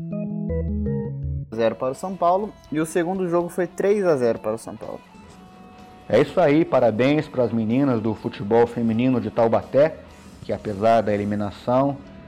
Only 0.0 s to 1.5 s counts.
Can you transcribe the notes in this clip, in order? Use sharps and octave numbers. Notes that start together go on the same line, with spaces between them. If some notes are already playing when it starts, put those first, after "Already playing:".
Already playing: E3
G#3 D#5
E3
D#2 B4
G#3
C#3 A#4
C#3
D#2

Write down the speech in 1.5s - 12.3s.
0 para o São Paulo e o segundo jogo foi 3 a 0 para o São Paulo. É isso aí, parabéns para as meninas do futebol feminino de Taubaté, que apesar da eliminação,